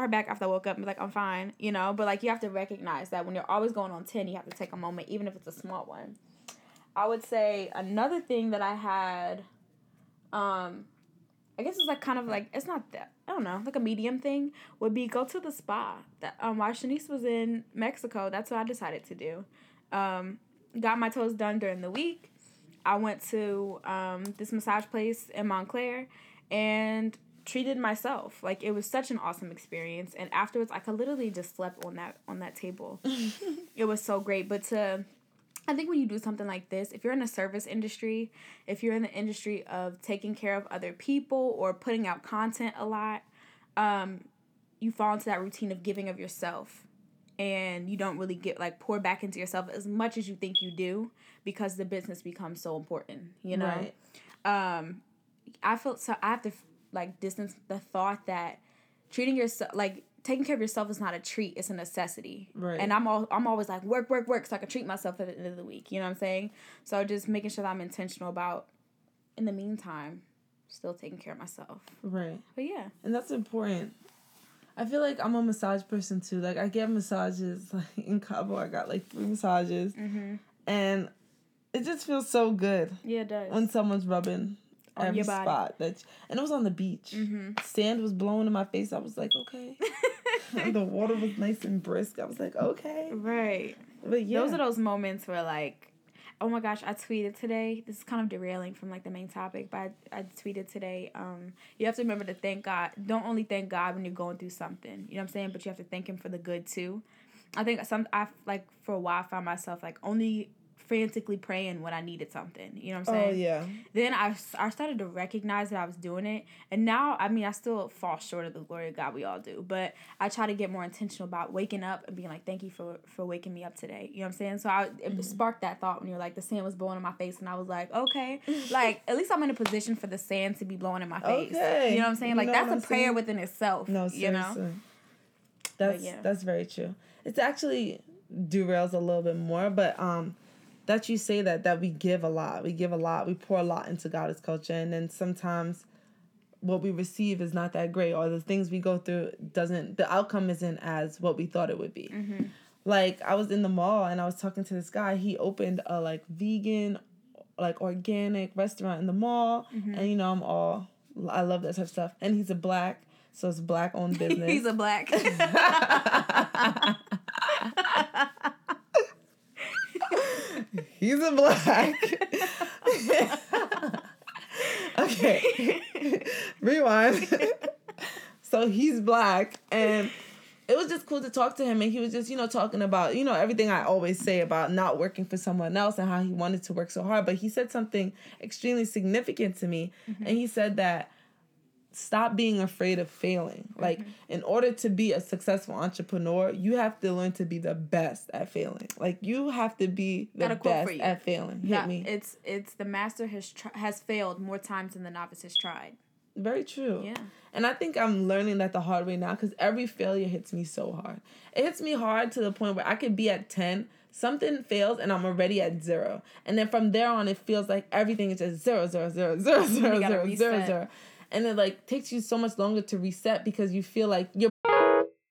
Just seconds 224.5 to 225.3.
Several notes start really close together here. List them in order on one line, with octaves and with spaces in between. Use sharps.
A#4 G#4 C#5 B4 E4